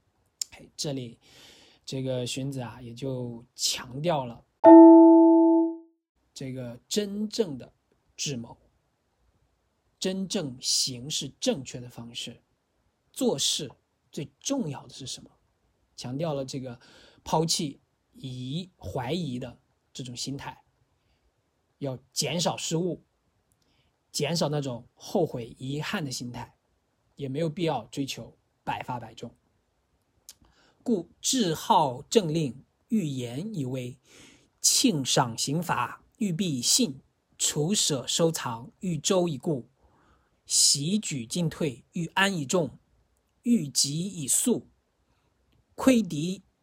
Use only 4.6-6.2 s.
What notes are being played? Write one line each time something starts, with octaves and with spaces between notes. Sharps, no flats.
E4 E5 A5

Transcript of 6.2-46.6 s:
这个真正的智谋，真正行事正确的方式。做事最重要的是什么？强调了这个抛弃疑怀疑的这种心态，要减少失误。减少那种后悔遗憾的心态，也没有必要追求百发百中。故治好政令，欲严以威；庆赏刑罚，欲必信；除舍收藏，欲周以固；喜举进退，欲安以众；欲急以速；窥敌